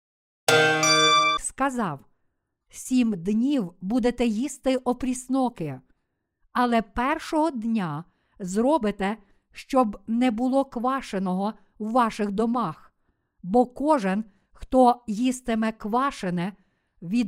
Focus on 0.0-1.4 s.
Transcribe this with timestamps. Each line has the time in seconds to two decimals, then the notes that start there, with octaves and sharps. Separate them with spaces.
0.48 D#3
0.83 D6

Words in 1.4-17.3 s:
сказав: сім днів будете їсти опрісноки, але першого дня зробите, щоб не було квашеного в ваших домах, бо кожен, хто їстиме квашене від